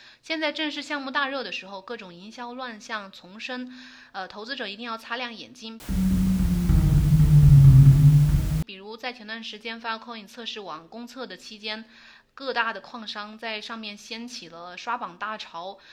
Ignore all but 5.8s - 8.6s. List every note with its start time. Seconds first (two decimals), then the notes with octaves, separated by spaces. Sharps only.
5.89 F#3
6.11 F#3
6.39 F3
6.69 D#3
6.89 D3
6.97 D#3
7.19 D3
7.42 C#3
7.53 B2
7.64 C3
7.85 D3
8.29 D#3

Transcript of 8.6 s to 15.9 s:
比如在前段时间 Filecoin 测试网公测的期间。各大的矿商在上面掀起了刷榜大潮，